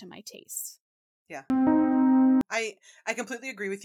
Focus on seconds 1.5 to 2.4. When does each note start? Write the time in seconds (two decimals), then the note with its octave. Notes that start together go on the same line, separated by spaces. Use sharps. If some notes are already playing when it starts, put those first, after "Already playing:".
Already playing: C4
1.67 D#4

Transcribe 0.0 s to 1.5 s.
to my taste. Yeah,